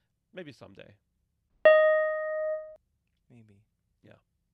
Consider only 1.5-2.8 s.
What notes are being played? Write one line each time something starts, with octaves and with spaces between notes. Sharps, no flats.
D#5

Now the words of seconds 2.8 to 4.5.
Maybe. Yeah.